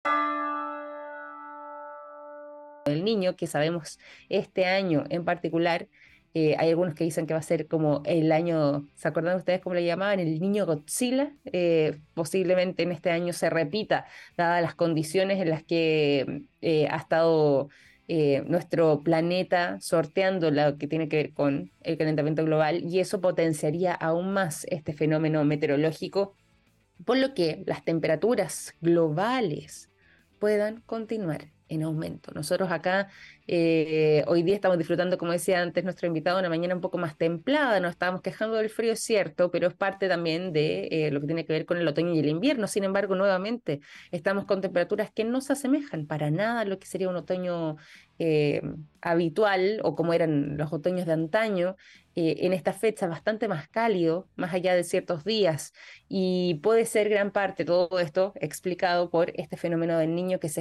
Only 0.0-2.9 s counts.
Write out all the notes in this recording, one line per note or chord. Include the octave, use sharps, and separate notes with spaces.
D4 E5 G#5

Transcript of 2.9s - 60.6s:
del niño, que sabemos este año en particular. Eh, hay algunos que dicen que va a ser como el año, ¿se acuerdan ustedes cómo le llamaban? El niño Godzilla. Eh, posiblemente en este año se repita, dadas las condiciones en las que ha estado eh, nuestro planeta sorteando lo que tiene que ver con el calentamiento global y eso potenciaría aún más este fenómeno meteorológico, por lo que las temperaturas globales puedan continuar en aumento. Nosotros acá eh, hoy día estamos disfrutando, como decía antes nuestro invitado, una mañana un poco más templada, nos estábamos quejando del frío, cierto, pero es parte también de eh, lo que tiene que ver con el otoño y el invierno. Sin embargo, nuevamente estamos con temperaturas que no se asemejan para nada a lo que sería un otoño eh, habitual o como eran los otoños de antaño, eh, en esta fecha bastante más cálido, más allá de ciertos días, y puede ser gran parte todo esto explicado por este fenómeno del niño que se